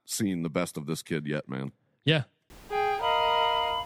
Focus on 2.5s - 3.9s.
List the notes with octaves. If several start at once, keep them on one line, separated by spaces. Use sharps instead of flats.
G#4 G5
A#4 D#5 F5 B5